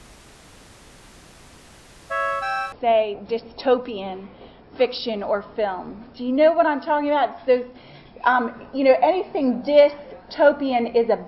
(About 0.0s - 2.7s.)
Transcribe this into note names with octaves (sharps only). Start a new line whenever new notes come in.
C#5 E5
G5 E6